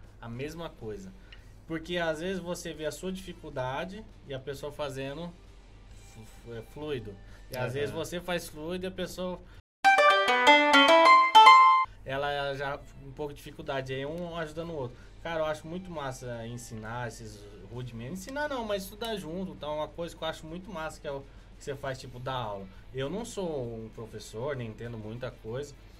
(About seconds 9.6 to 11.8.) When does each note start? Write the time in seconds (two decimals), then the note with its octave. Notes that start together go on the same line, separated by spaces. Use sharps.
9.84 G5
9.98 D5
10.10 G4
10.28 B3
10.47 D4
10.73 C#4
10.88 E4
11.05 C6
11.35 A4
11.46 C6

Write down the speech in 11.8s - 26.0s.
ela já um pouco de dificuldade, aí um ajudando o outro. Cara, eu acho muito massa ensinar esses rudimentos. Ensinar não, mas estudar junto. Então, é uma coisa que eu acho muito massa que é o que você faz, tipo, dar aula. Eu não sou um professor, nem entendo muita coisa.